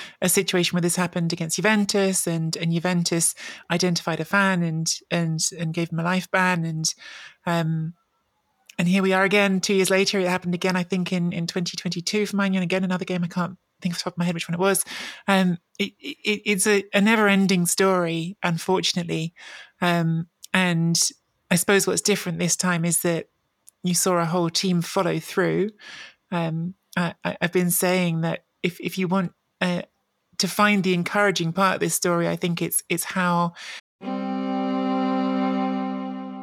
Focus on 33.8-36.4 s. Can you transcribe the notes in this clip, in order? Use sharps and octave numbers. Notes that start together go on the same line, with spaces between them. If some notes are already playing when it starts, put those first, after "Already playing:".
G3 C4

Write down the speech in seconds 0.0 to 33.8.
a situation where this happened against Juventus and, and Juventus identified a fan and and and gave him a life ban and um and here we are again two years later it happened again I think in in 2022 for Maignan again another game I can't think off the top of my head which one it was um it, it, it's a, a never ending story unfortunately um and I suppose what's different this time is that you saw a whole team follow through. Um, I, have been saying that if if you want uh, to find the encouraging part of this story, I think it's it's how